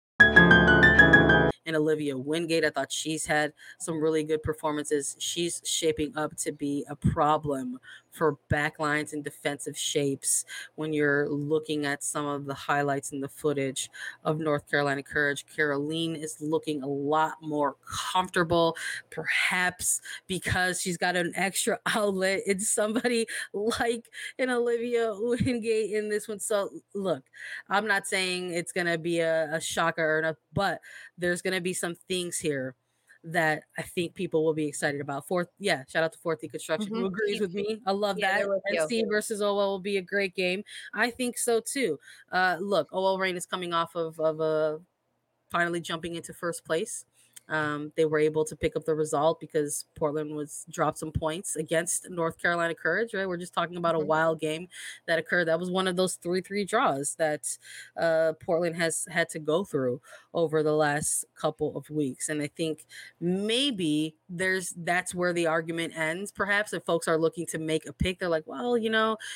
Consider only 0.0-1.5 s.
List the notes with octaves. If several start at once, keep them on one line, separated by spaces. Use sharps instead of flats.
D2 G#6
C#3 F3 G#6
D2 G6
C#3 F3 F#6
D2 A6
C#3 E3 G#6
D2 G#6
C#3 E3 G6